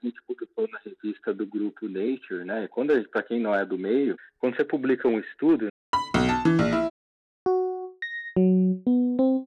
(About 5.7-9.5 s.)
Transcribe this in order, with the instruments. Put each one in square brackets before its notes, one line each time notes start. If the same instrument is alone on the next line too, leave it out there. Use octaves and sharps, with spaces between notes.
[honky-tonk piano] B5
B1
A5
E3
A#1
E4
[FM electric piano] F#4
A#6
F#3
B3
C4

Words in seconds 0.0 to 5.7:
gente publicou na revista do grupo Nature, né? Quando para quem não é do meio, quando você publica um estudo,